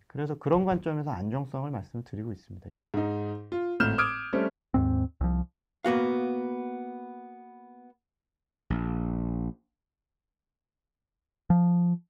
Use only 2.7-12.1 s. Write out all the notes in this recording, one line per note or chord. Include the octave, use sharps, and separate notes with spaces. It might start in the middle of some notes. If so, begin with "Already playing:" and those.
G#2 D#4
F4
G#1 A2 F6 G6 E7
D6 D#6 F6 G#6 D7
G3 A3 C4 C#4
D#2 G#2 C4
C2 F3
A#3 B3 F#4 F5
A#1
F3